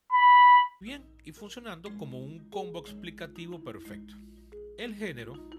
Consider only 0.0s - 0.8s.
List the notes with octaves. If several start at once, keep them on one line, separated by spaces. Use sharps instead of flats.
B5